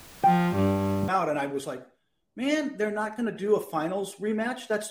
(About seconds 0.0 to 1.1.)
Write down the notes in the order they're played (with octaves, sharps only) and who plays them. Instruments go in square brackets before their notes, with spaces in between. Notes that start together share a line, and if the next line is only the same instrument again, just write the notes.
[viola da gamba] F3 [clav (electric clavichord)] G5
[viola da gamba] G2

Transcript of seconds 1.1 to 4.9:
out, and I was like, man, they're not going to do a finals rematch. That's